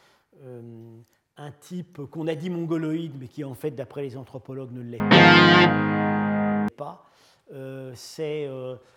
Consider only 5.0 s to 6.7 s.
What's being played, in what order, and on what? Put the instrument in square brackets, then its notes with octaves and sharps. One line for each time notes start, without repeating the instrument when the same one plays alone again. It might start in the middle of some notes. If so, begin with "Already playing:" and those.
Already playing: [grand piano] G#2 D#3 G#3 B3
[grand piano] G#2 D#3 G#3 B3 [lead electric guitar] F3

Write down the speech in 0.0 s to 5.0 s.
euh, un type qu'on a dit mongoloïde, mais qui en fait, d'après les anthropologues, ne l'est